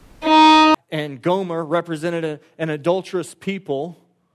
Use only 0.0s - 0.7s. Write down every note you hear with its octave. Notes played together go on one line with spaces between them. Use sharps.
D#4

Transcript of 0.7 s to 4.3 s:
and Gomer represented a, an adulterous people,